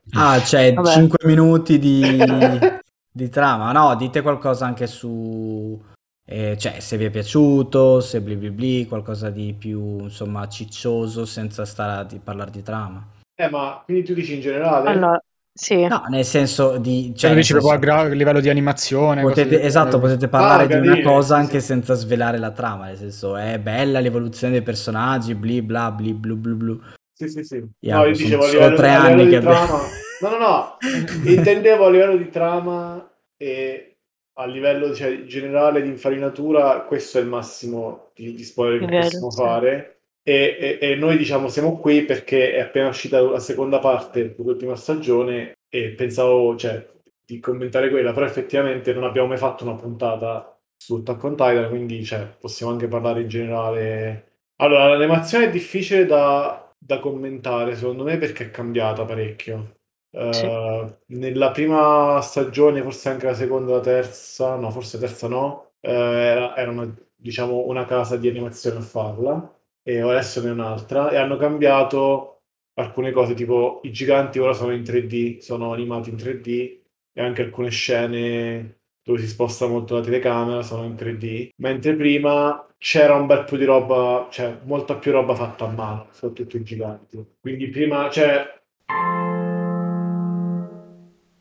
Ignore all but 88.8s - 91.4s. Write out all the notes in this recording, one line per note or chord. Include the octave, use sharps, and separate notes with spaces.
F3 G#3 A4 A5 C6